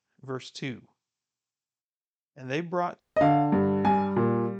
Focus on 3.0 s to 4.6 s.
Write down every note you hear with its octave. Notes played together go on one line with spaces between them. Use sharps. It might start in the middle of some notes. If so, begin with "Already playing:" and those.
D#5
D3 F5
G2
G3 G#5
A#2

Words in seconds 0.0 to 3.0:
verse 2. And they brought